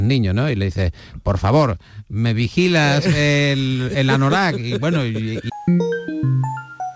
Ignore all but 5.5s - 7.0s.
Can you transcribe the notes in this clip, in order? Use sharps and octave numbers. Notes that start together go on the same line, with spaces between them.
G#5
F3
A#4
G6
D#4
C3
A5
F6
F#5